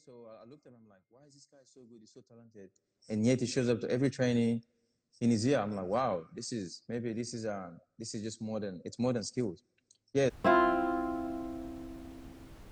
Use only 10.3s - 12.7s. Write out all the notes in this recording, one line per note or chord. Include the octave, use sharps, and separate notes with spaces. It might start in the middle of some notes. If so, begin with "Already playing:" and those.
C4 E4 F4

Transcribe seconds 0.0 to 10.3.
So I looked at him I'm like, why is this guy so good? He's so talented, and yet he shows up to every training in his ear. I'm like, wow, this is maybe this is um this is just more than it's more than skills. Yeah.